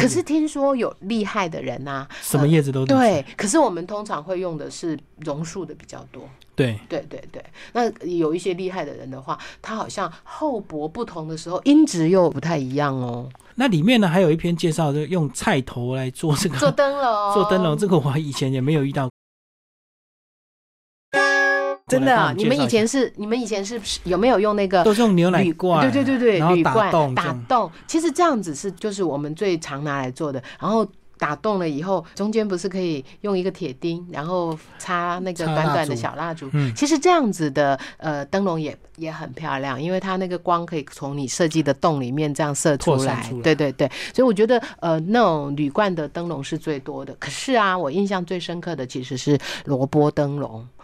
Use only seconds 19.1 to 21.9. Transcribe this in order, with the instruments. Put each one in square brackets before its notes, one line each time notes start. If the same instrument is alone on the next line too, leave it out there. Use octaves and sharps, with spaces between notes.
[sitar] C#4 G4 [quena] G#6